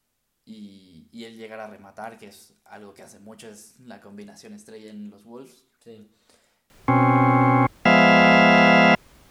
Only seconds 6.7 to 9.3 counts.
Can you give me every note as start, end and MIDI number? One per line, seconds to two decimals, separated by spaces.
6.88 7.66 47
6.88 7.66 60
6.88 7.66 61
7.86 8.94 53
7.86 8.94 56
7.86 8.94 59
7.86 8.94 76
7.86 8.94 77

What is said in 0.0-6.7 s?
y, y, él llegar a rematar, que es algo que hace mucho, es la combinación estrella en los Wolves. Sí.